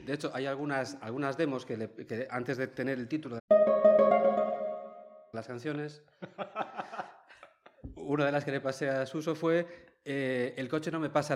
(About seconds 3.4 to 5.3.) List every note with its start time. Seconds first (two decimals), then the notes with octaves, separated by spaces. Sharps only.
3.51 D#5
3.67 C#5
3.84 D#5
3.99 C#5
4.11 F5
4.24 C#5
4.37 D#5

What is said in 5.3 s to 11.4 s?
las canciones, una de las que le pasé a Suso fue eh, El coche no me pasa